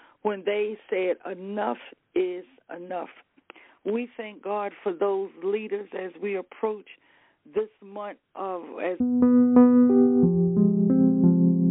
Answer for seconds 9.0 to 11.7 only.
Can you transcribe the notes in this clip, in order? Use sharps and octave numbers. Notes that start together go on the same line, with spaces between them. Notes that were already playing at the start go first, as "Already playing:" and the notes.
Already playing: B3
B3
B3
G4
F3
G#3
C4
F3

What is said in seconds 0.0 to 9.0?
when they said enough is enough. We thank God for those leaders as we approach this month of, as